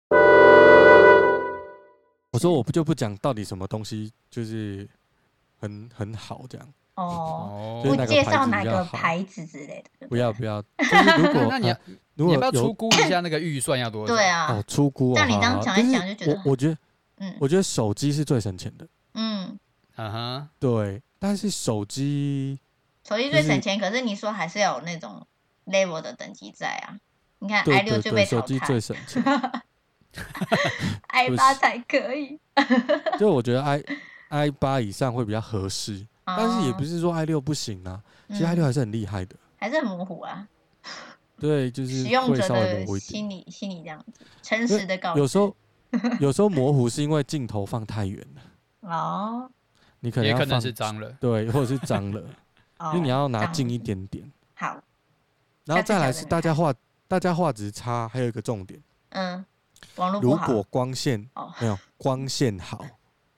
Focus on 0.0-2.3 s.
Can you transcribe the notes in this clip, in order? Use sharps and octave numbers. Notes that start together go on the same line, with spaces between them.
C2 F2 G3 B4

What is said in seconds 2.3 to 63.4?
我说我不就不讲到底什么东西就是很很好这样。哦，不介绍哪个牌子之类的。不要不要，就是如果 那你要如果要不要出估一下那个预算要多少？对啊，哦，出估。那你刚讲一讲就觉得，我我觉得，嗯，我觉得手机是最省钱的。嗯，啊哈，对。但是手机，手机最省钱，可是你说还是要有那种 level 的等级在啊。你看 i 六就被淘汰，手机最省钱，i 八才可以。就我觉得 i i 八以上会比较合适，但是也不是说 i 六不行啊。其实 i 六还是很厉害的，还是很模糊啊。对，就是使用者的心理心理这样子，诚实的告诉。有时候有时候模糊是因为镜头放太远了。哦。你可能也可能是脏了，对，或者是脏了，因为你要拿近一点点。好，然后再来是大家画，大家画质差，还有一个重点，嗯，网络如果光线没有光线好，